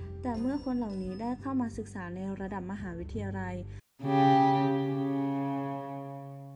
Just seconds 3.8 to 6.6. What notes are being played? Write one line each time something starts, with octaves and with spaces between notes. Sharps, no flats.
C#3 G4
C#3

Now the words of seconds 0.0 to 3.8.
แต่เมื่อคนเหล่านี้ได้เข้ามาศึกษาในระดับมหาวิทยาลัย